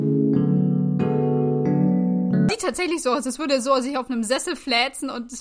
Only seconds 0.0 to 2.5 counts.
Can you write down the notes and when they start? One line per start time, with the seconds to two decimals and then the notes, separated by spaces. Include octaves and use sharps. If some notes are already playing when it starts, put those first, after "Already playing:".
Already playing: D3 A3 C#4 E4 G#4
0.33 D3 F#3 B3
0.99 D3 G#3 B3 F#4 A4
1.65 F#3 B3 D4
2.31 D3 F#3 A3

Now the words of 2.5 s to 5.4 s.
sieht tatsächlich so aus, als würde er so sich auf einem Sessel fläzen und es